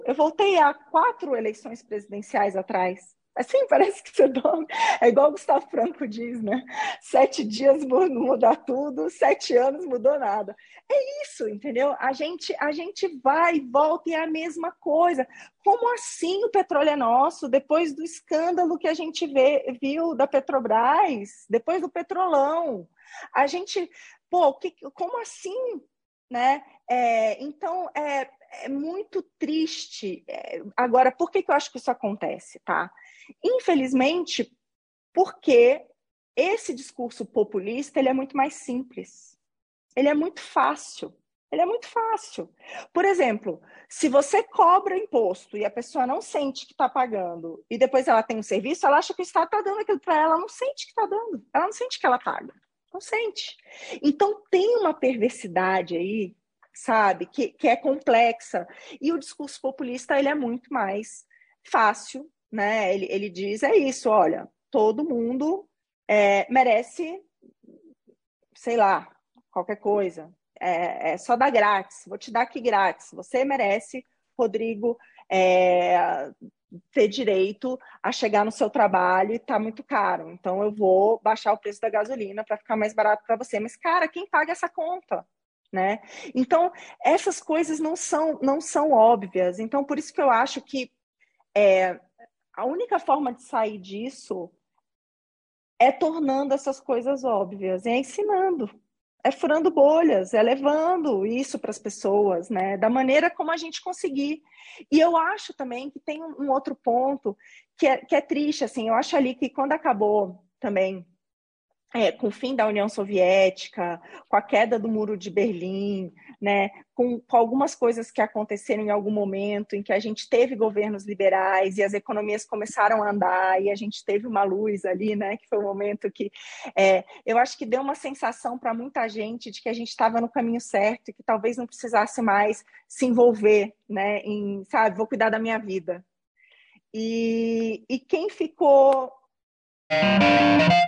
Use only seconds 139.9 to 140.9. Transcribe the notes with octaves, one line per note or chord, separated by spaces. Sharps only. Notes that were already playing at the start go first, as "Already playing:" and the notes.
Already playing: D#5 G5
G3
D4 D5 F5
D4
F3 D#5
F5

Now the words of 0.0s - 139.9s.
Eu voltei a quatro eleições presidenciais atrás. Assim, parece que você dorme. É igual o Gustavo Franco diz, né? Sete dias muda tudo, sete anos mudou nada. É isso, entendeu? A gente, a gente vai e volta e é a mesma coisa. Como assim o petróleo é nosso? Depois do escândalo que a gente vê, viu da Petrobras, depois do petrolão. A gente, pô, que, como assim? Né? É, então, é, é muito triste. É, agora, por que, que eu acho que isso acontece, tá? Infelizmente, porque esse discurso populista ele é muito mais simples. Ele é muito fácil. Ele é muito fácil. Por exemplo, se você cobra imposto e a pessoa não sente que está pagando, e depois ela tem um serviço, ela acha que o Estado está dando aquilo para ela, ela não sente que está dando. Ela não sente que ela paga. Não sente. Então tem uma perversidade aí, sabe, que, que é complexa. E o discurso populista ele é muito mais fácil né? Ele, ele diz é isso, olha, todo mundo é, merece, sei lá, qualquer coisa. É, é, só dar grátis, vou te dar aqui grátis. Você merece, Rodrigo, é, ter direito a chegar no seu trabalho e está muito caro. Então eu vou baixar o preço da gasolina para ficar mais barato para você. Mas, cara, quem paga essa conta? Né? Então, essas coisas não são, não são óbvias. Então, por isso que eu acho que é, a única forma de sair disso é tornando essas coisas óbvias, é ensinando, é furando bolhas, é levando isso para as pessoas, né? Da maneira como a gente conseguir. E eu acho também que tem um outro ponto que é, que é triste, assim, eu acho ali que quando acabou também é, com o fim da União Soviética, com a queda do Muro de Berlim, né, com, com, algumas coisas que aconteceram em algum momento em que a gente teve governos liberais e as economias começaram a andar e a gente teve uma luz ali, né, que foi um momento que é, eu acho que deu uma sensação para muita gente de que a gente estava no caminho certo e que talvez não precisasse mais se envolver, né, em, sabe, vou cuidar da minha vida. E, e quem ficou